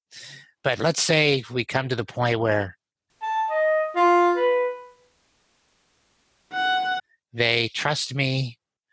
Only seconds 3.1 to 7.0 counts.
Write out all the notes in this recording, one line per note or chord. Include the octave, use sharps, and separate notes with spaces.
A5
D#5
F4
B4
F#5